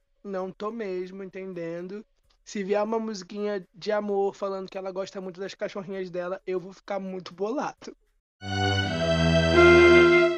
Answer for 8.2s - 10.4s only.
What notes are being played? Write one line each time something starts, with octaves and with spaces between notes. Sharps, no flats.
G2 F#5 F#6
E2 E5 G6
F4 F5
E5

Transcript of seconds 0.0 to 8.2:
Não tô mesmo entendendo. Se vier uma musiquinha de amor falando que ela gosta muito das cachorrinhas dela, eu vou ficar muito bolado.